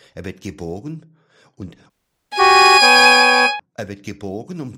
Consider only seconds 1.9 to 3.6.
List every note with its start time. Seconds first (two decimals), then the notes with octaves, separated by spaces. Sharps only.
2.38 F#4 G4 G#5 D#7
2.82 B3 C#5 G5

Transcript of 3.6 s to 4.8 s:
er wird geboren, um